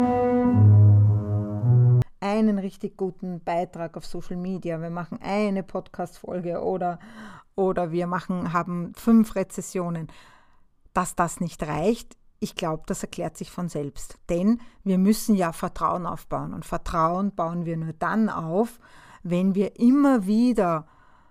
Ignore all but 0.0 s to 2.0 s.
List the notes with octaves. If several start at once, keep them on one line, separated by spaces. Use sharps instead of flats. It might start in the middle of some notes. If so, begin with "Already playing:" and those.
Already playing: B3
G#2
G#2
B2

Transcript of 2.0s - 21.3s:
einen richtig guten Beitrag auf Social Media, wir machen eine Podcast-Folge oder, oder wir machen, haben fünf Rezessionen, dass das nicht reicht, ich glaube, das erklärt sich von selbst. Denn wir müssen ja Vertrauen aufbauen. Und Vertrauen bauen wir nur dann auf, wenn wir immer wieder